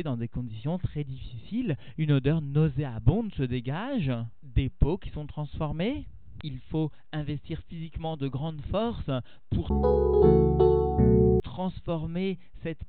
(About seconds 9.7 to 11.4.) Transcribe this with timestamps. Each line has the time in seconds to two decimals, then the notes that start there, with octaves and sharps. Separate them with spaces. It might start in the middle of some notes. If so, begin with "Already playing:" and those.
Already playing: C#2 C#3 G#3 F#4 A4
9.83 G#4 B4
10.13 G#4
10.22 C#2 C#3 E3 A3 F#4 A4
10.60 F#4 A4
10.98 C#2 B2 F#3 A3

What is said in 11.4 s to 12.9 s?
transformer cette